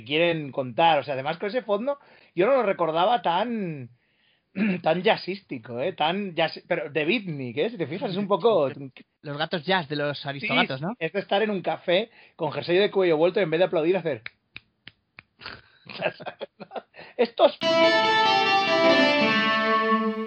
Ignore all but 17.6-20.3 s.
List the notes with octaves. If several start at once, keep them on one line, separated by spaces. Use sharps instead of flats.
E4
A4
A4
G4
G4
E4
C4
D4
A3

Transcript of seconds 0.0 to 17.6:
quieren contar. O sea, además con ese fondo, yo no lo recordaba tan tan jazzístico, ¿eh? Tan jazz, pero de beatnik, ¿eh? Si te fijas, es un poco... Los gatos jazz de los Sí, aristogatos, ¿no? Es de estar en un café con jersey de cuello vuelto y en vez de aplaudir hacer... ¡Estos